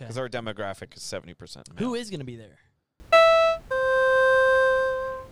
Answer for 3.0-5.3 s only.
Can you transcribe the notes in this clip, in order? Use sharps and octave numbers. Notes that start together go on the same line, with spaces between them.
E5
C5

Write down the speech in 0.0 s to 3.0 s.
because our demographic is seventy percent. Who is going to be there?